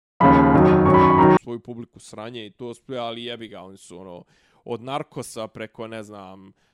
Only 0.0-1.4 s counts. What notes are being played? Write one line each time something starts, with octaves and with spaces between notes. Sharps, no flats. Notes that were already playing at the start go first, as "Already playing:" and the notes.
D#2 C#3 F3 B5
F2 D#3 F#3
F#2 D#3 F#3 C#6
B5
C#6
B5
D#3 F#3 A#5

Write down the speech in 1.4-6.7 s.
svoju publiku sranje i to sve, ali jebi ga, oni su, ono, od narkosa preko, ne znam,